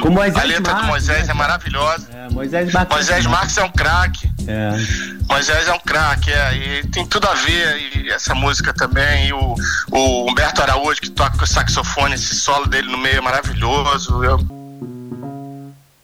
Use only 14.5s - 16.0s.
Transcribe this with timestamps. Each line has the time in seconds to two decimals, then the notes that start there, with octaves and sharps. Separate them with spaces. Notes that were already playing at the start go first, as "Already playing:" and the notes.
Already playing: C#3
14.81 B2
15.11 B2
15.23 C#3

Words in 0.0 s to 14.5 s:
A letra Marques, do Moisés né, é maravilhosa. É, Moisés Marques. Moisés Marques é um craque. É. Moisés é um craque, é, e tem tudo a ver, e essa música também, e o, o Humberto Araújo que toca o saxofone, esse solo dele no meio é maravilhoso, eu-